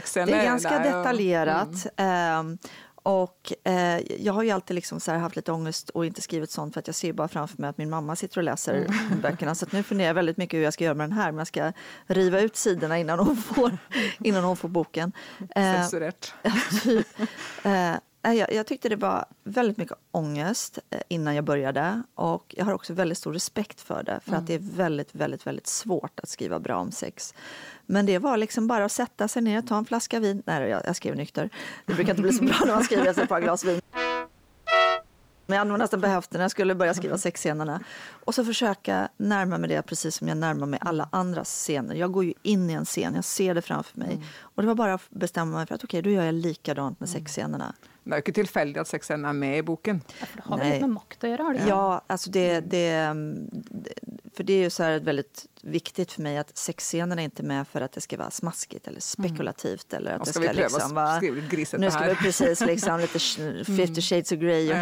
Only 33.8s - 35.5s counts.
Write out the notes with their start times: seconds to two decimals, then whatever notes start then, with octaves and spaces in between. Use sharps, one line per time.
33.94 B3 E4 B4
34.68 F#4 A#4 E5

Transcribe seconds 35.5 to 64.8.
Men jag hade nästan behövt det när jag skulle börja skriva sexscenerna. Och så försöka närma mig det precis som jag närmar mig alla andra scener. Jag går ju in i en scen, jag ser det framför mig. Och det var bara att bestämma mig för att okej, då gör jag likadant med sexscenerna. Det er jo ikke tilfeldig at sexscenen er med i boken. Ja, for det har vel Nej. litt med makt gjøre? har det? Ja, alltså det, det, det, för det är ju så här väldigt viktigt för mig att sexscenerna är inte med för att det ska vara smaskigt eller spekulativt. Eller att Och det ska ska vi liksom vara, nu ska vi precis liksom lite sh- 50 shades of grey och Ja.